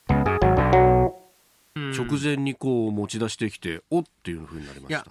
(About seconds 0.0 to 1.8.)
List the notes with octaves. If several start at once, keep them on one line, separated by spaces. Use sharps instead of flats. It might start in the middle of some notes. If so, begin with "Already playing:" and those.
C#2 C#3 B3
F#2 G#4
G#1 G#2 F#3
B1 B2 D4
F#3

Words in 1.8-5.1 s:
直前にこう持ち出してきて、おっていうふうになりました。